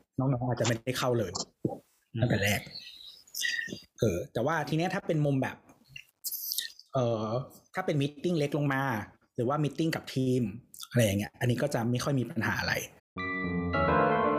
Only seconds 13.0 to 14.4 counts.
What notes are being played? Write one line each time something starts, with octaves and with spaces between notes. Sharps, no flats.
F#2 D6 B6
F2
D#2 D#3 C#4 E5 F6 B6
A3 A#3 D4 F4 B4 C5
A3 C6
D4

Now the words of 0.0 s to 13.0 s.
น้องๆอาจจะไม่ได้เข้าเลยตั้งแต่แรกเออ แต่ว่าทีเนี้ยถ้าเป็นมุมแบบเอ่อ ถ้าเป็นมิ팅เล็กลงมา หรือว่ามิ팅กับทีม อะไรอย่างเงี้ยอันนี้ก็จะไม่ค่อยมีปัญหาอะไร